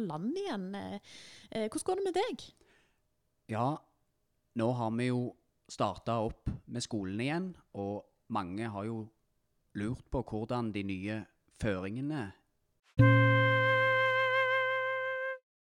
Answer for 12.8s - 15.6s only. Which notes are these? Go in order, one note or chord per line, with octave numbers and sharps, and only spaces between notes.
A#2 C#4 C5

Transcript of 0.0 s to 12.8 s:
land igjen. Hvordan går det med deg? Ja, nå har vi jo starta opp med skolen igjen, og mange har jo lurt på hvordan de nye føringene